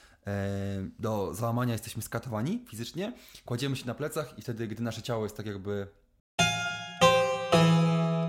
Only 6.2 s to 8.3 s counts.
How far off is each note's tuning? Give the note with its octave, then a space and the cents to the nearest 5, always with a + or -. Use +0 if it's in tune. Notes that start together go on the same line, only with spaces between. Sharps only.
F5 +15 G#5 +0
G4 +0 C5 -5
E3 +0 G#4 +0